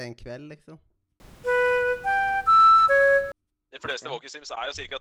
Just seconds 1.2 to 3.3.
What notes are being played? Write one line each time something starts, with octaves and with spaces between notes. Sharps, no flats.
B4
G5
E6
C#5